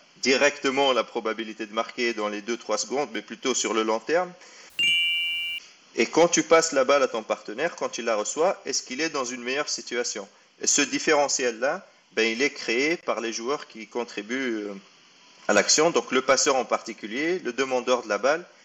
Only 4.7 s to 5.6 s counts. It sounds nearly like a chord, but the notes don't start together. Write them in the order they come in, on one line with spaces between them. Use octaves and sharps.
F7 D7 F#7